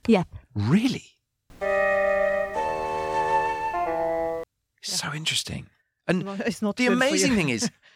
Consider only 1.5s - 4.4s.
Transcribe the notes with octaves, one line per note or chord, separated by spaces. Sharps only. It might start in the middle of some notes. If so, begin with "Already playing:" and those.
G3 D#5
D#2 A5
F4
E3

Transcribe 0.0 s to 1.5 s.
Yeah. Really?